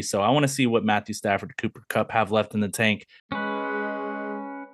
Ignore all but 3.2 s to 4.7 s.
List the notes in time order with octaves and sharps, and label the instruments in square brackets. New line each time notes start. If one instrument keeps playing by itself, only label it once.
[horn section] G#3 [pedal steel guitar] C#4 B4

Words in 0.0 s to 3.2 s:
So I want to see what Matthew Stafford, Cooper Kupp have left in the tank.